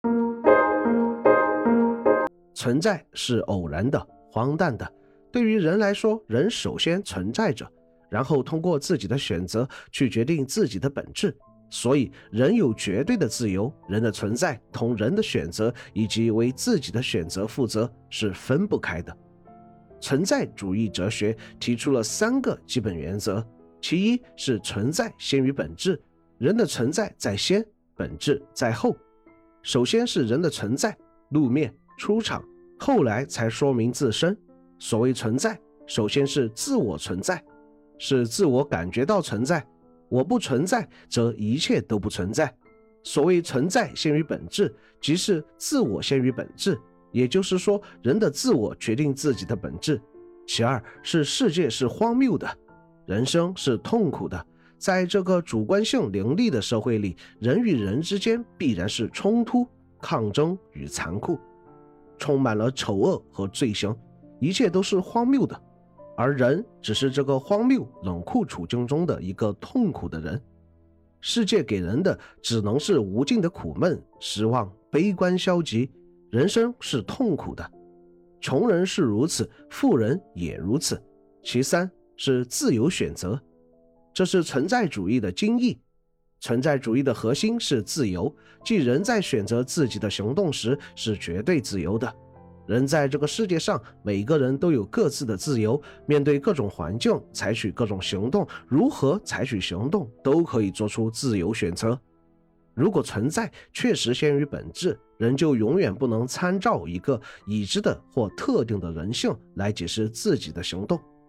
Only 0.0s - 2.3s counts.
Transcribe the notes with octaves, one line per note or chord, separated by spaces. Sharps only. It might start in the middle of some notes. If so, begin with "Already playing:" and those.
A#3
D#4 G#4 C5
A#3
D#4 G#4 C5
A#3
D#4 G#4 C5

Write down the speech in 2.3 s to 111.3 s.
存在是偶然的、荒诞的。对于人来说，人首先存在着。然后通过自己的选择去决定自己的本质，所以人有绝对的自由。人的存在同人的选择以及为自己的选择负责是分不开的。存在主义哲学提出了三个基本原则：其一是存在先于本质，人的存在在先，本质在后。首先是人的存在露面出场，后来才说明自身。所谓存在，首先是自我存在。是自我感觉到存在，我不存在，则一切都不存在。所谓存在先于本质，即是自我先于本质，也就是说，人的自我决定自己的本质。其二是世界是荒谬的，人生是痛苦的。在这个主观性凌厉的社会里，人与人之间必然是冲突、抗争与残酷，充满了丑恶和罪行，一切都是荒谬的。而人只是这个荒谬冷酷处境中的一个痛苦的人，世界给人的只能是无尽的苦闷、失望、悲观、消极。人生是痛苦的，穷人是如此，富人也如此。其三是自由选择，这是存在主义的精义。存在主义的核心是自由，即人在选择自己的行动时是绝对自由的。人在这个世界上，每个人都有各自的自由，面对各种环境，采取各种行动，如何采取行动，都可以做出自由选择。如果存在确实先于本质，人就永远不能参照一个已知的或特定的人性来解释自己的行动。